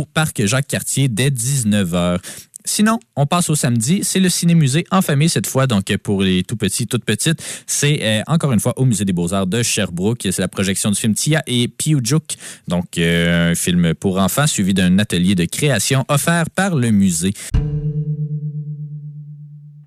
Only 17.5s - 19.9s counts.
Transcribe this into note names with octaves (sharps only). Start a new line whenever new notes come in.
D3 D#3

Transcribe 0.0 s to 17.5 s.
parc Jacques Cartier dès 19h. Sinon, on passe au samedi. C'est le ciné-musée en famille cette fois. Donc, pour les tout petits, toutes petites, c'est euh, encore une fois au Musée des Beaux-Arts de Sherbrooke. C'est la projection du film Tia et Piujuk. Donc, euh, un film pour enfants suivi d'un atelier de création offert par le musée.